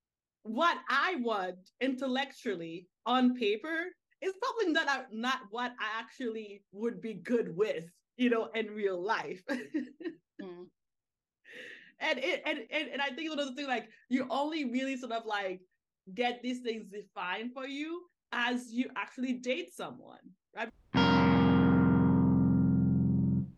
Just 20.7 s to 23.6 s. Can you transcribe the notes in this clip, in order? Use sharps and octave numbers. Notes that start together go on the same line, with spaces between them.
C2 F2 A#4